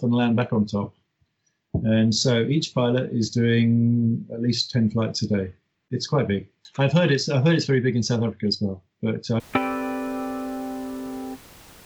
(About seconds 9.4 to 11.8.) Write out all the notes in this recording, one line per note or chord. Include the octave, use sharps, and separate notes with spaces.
C4 G4 A4 B4 D5 G5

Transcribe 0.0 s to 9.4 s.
and land back on top. And so each pilot is doing at least 10 flights a day. It's quite big. I've heard it's I've heard it's very big in South Africa as well, but I